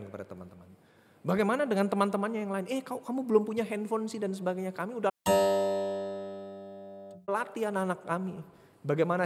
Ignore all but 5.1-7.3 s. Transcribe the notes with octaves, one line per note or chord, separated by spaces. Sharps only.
G2 A#5